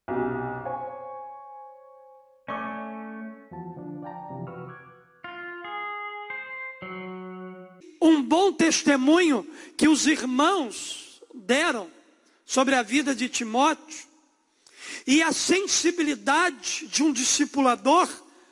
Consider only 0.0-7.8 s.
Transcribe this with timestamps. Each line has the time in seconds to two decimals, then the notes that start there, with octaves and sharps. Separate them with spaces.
0.08 B1 F#2 C3
0.64 C5 C#5 G#5
2.48 A3 C#4 D5 C#6 D6
3.51 E2 F3 F#4 A5
3.76 D3 F3 D4
4.02 D5 F5 G5 A5 A#5
4.30 F#2 C3 E3 F3
4.47 F#4 B4 C#6 E6 F6
4.68 D6 F#6 G#6
5.24 F4
5.64 G#4
6.30 C5
6.82 F#3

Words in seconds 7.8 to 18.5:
um bom testemunho que os irmãos deram sobre a vida de Timóteo e a sensibilidade de um discipulador,